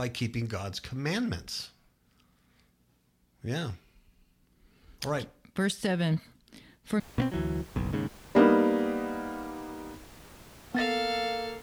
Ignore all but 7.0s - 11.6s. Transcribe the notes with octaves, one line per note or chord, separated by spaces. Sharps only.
B2 B3 C4
D2 E3 F#3
F#1 B1
D#2 G#2 C#3
G3 A#3 B3 D#4
A#3 B3 A4 F5 A6 A#6